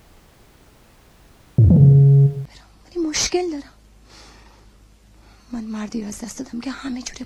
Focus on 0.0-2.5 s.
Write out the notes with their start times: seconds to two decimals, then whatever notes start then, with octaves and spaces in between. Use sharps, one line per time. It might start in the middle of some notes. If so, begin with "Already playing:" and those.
1.58 A2
1.64 E2
1.70 E3
1.76 C#3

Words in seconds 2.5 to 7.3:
برم. ولی مشکل دارم. من مردی از دست دادم که همه جوره